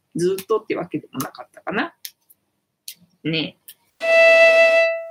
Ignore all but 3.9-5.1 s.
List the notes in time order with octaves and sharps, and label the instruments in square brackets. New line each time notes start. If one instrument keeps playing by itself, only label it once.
[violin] E5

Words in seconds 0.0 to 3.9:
ずっとってわけでもなかったかな。ね